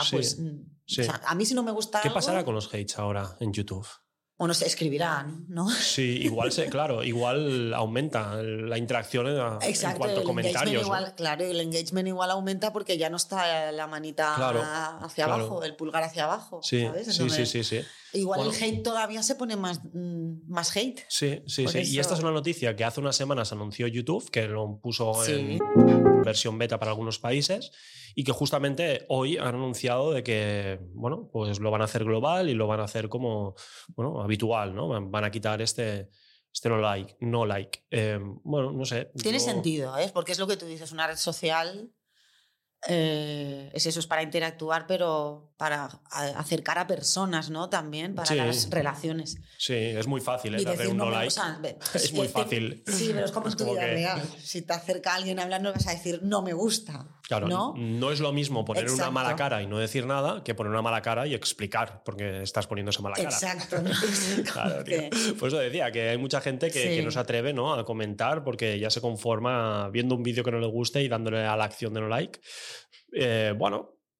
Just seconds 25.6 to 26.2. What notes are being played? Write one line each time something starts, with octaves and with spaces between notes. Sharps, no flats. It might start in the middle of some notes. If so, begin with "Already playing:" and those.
Already playing: G#4
A#2 F3 C4
G4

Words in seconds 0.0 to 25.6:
Pues a mí si no me gusta. ¿Qué pasará con los hates ahora en YouTube? Bueno, se escribirán, ¿no? Sí, igual se, claro, igual aumenta la interacción en, cuanto a comentarios. Igual, Claro, el engagement igual aumenta porque ya no está la manita hacia abajo, el pulgar hacia abajo. Sí, sí, sí, sí, Igual el hate todavía se pone más, mm, más hate. Sí, sí, sí. Y esta es una noticia que hace unas semanas anunció YouTube, que lo puso en